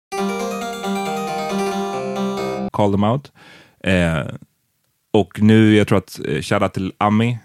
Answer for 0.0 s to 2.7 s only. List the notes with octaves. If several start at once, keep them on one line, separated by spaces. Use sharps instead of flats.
G4
G3 F4
A#4
A#3 C5
D#5
A#3 F5
F5
G3 F5
G5
D#3 F5
D#5
D#3 F4
D#4
G3 F4
G4
F4
G3
C3
G3
C2 D#4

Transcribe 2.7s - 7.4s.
called them out. Eh, och nu, jag tror att, eh, shoutout till Ami